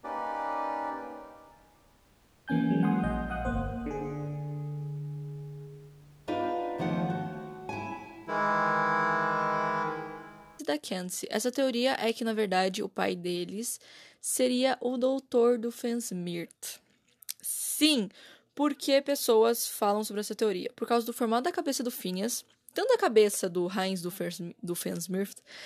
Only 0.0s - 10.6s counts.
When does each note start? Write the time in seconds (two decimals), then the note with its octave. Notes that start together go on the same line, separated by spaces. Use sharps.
0.04 A#3 C#4 D#4 G4 B4 D5
2.48 E3 A#3 C#4 G#5 G6
2.70 F#3 G#3
2.83 F#5 G#5 C6 D#6
3.03 A#1 D#5 G6
3.29 F5 F#5 D#6 F#6
3.45 G1 A#3 C5
3.86 D3 G#4
6.28 B3 D4 D#4 F4 B4
6.78 D#2 D#3 F3 A3 F#5
7.10 F#4
7.69 E4 G#5
8.28 D#3 E3 G#3 E4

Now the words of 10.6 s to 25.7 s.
e da Candice. Essa teoria é que, na verdade, o pai deles seria o doutor do Fansmirt. Sim, porque pessoas falam sobre essa teoria? Por causa do formato da cabeça do Phineas, tanto a cabeça do Heinz do, do Fansmirt,